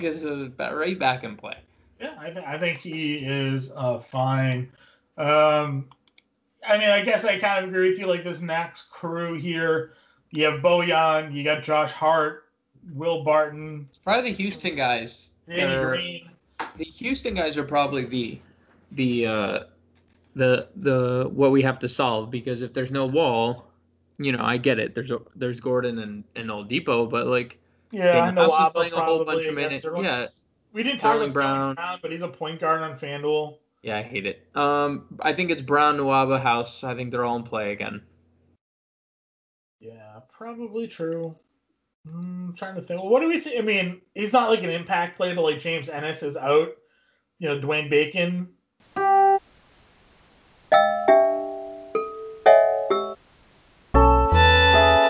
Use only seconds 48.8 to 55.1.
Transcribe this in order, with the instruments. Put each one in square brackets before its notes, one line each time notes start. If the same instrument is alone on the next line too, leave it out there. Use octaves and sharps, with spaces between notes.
[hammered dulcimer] G4
[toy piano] D#5 F5 G5 E6
D4 G4 E5 G5
A4
A4 C#5 D#5 E5 F#5 G#5
G4 E6
[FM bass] B1 [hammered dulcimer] C#4 A4
[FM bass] E2 [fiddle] B4 A5
[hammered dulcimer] G#4 E5